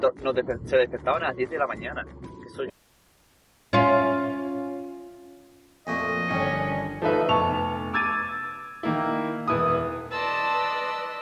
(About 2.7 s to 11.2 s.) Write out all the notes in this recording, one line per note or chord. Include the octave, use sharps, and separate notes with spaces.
C#4 F4
F2 A#2 A3 F#4 D#5 C#6
G1 D#3 C#4 D4 D#7
F3 A3 D#4 B4 E5
F1 B3 A5 C#6 F7
D6 E6 G#6 A6 D#7
D#3 A#3 E4
E1 E4 B4 D#6
B4 D5 D#5 A5 C6 E6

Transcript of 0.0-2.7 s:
nos despe- se despertaban a las 10 de la mañana. Eso Sí.